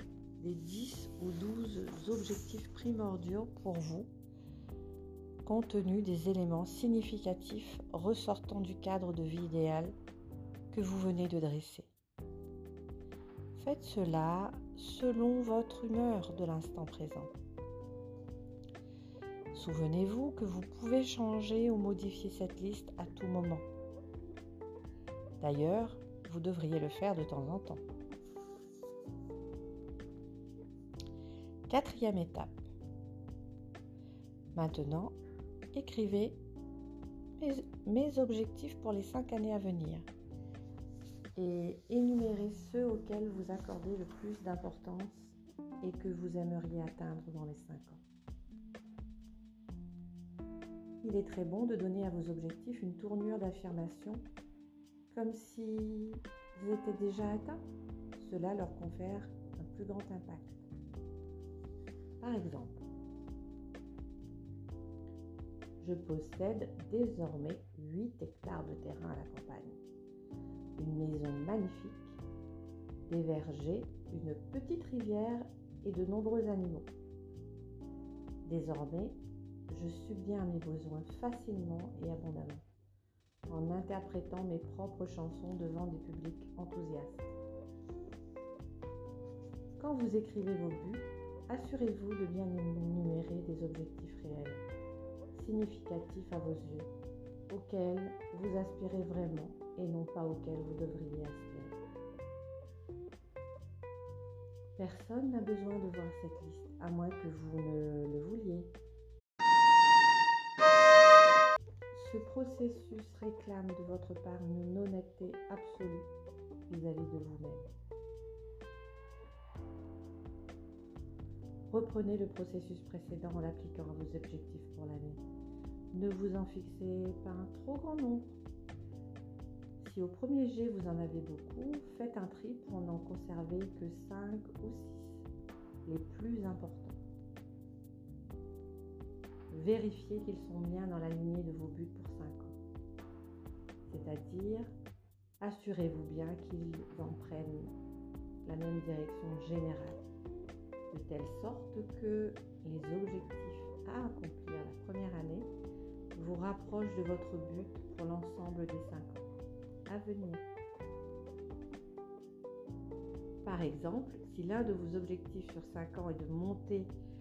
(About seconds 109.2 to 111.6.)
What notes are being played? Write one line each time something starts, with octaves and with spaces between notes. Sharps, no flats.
A#5
C5 D#5